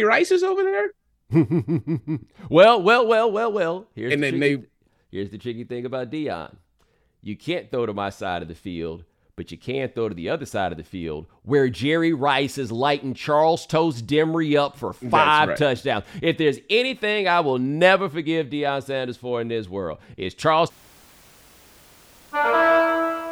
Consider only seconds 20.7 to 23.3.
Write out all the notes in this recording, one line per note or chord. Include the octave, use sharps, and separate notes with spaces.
D4
A#3
E4